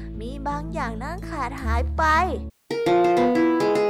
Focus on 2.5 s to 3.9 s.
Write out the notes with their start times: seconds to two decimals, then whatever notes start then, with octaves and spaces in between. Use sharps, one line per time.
2.71 A#4
2.86 F3
3.04 C5
3.17 B3
3.35 E4
3.60 G#3
3.75 G#4